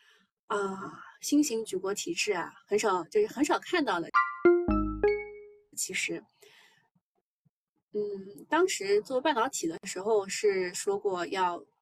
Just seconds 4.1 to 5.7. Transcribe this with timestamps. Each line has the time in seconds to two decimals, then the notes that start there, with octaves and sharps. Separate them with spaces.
4.14 C6 D6 F6 B6
4.45 F4
4.68 G#1 E6
5.04 G#4 C#7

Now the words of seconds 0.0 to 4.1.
啊，新型举国体制啊，很少就是很少看到的。